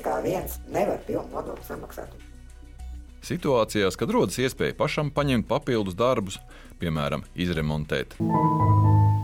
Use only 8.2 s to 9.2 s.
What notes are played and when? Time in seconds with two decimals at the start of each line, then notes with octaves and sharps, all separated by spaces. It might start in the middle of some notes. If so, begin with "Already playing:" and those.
Already playing: A2 E3
8.29 A5
8.34 D#3 B5
8.60 G#1 B5
8.84 G#1 A5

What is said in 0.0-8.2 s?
kā viens nevar pilnu nodokli samaksāt. Situācijās, kad rodas iespēja pašam paņemt papildus darbus, piemēram, izremontēt